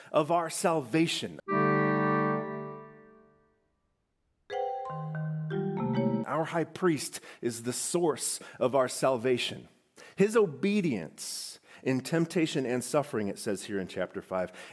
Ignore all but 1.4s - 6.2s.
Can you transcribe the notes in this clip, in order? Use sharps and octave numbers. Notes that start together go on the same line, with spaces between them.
D3 G3 A3 D#4 G4
G#4 B4 C5 F#5 G5
D#3 C6
D#3
F#3 G3 F4 G4
C3 A3 A#3
G#3 A#3 E4 G4 C#5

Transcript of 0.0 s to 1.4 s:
of our salvation.